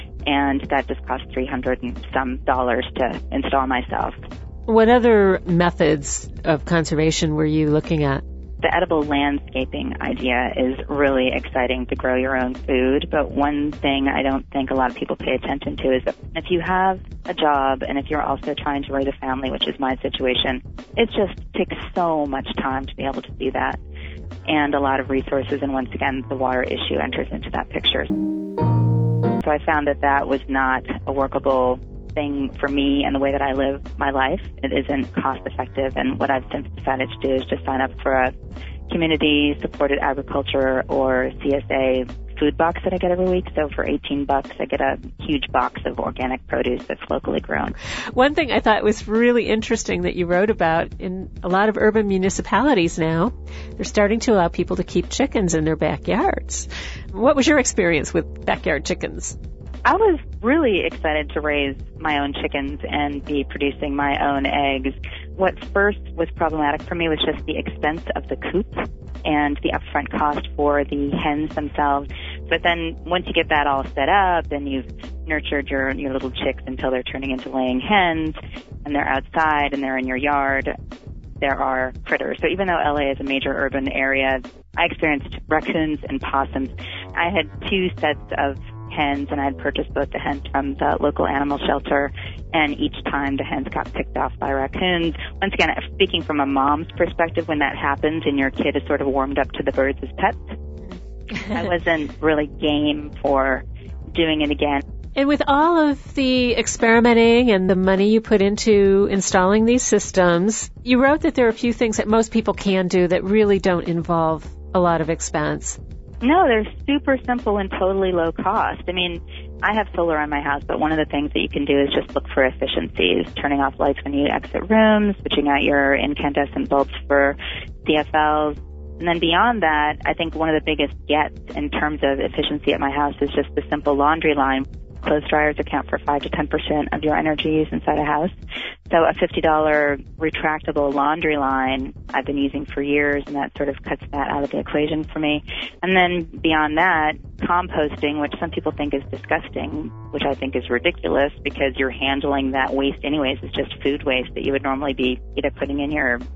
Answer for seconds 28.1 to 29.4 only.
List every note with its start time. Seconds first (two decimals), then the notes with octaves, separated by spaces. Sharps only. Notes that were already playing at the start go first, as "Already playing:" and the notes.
Already playing: G3 D#4
28.58 A#2 F3 D#4 A#4
29.23 G3 A#3 F4 A#4